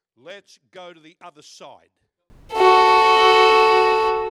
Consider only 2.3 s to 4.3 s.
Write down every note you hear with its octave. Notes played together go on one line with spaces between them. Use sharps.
F#4 A4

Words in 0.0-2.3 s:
Let's go to the other side.